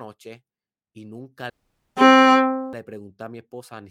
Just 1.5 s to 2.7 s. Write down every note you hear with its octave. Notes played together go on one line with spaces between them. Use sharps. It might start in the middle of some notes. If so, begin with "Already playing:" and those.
C4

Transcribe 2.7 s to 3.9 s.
le pregunté a mi esposa ni